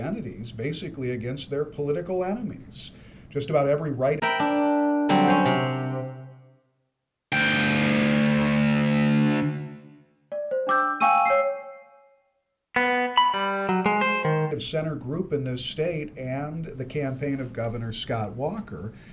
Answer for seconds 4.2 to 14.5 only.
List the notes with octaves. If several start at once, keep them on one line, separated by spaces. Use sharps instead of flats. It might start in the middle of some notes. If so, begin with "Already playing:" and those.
A#4 E5 G5 B5
D4
D3 F#3 G3 C4
C#4 C5
C3
D2 G5
D5
C5
D4 G5 D6 E6 G6
F5 G5 G#5 C#6 E6 D#7
C#5 E6 C7
B3
B5
G3
F#3
G#3
C5
D#3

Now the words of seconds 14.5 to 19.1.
of center group in this state and the campaign of Governor Scott Walker.